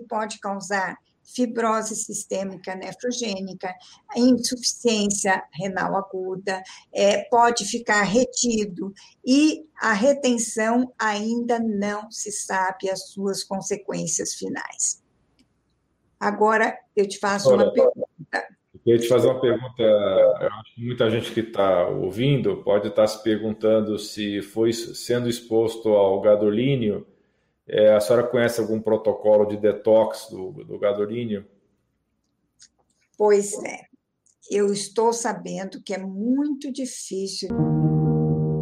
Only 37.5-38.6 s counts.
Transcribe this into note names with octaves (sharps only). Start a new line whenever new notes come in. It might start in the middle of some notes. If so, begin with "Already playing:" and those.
Already playing: D#2 G3 A#3
D#3
D#3
A#3
D#2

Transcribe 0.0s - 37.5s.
pode causar fibrose sistêmica nefrogênica, insuficiência renal aguda, é, pode ficar retido, e a retenção ainda não se sabe as suas consequências finais. Agora, eu te faço uma pergunta. Queria te fazer uma pergunta. Eu acho que muita gente que está ouvindo pode estar tá se perguntando se foi sendo exposto ao gadolínio. É, a senhora conhece algum protocolo de detox do, do gadolínio? Pois é. Eu estou sabendo que é muito difícil